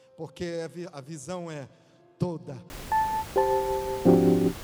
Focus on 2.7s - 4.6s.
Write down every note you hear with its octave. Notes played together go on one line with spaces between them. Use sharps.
A5
G4 C5 A5
G#2 F3 C4 D4 F#4 G4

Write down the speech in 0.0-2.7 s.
porque a visão é toda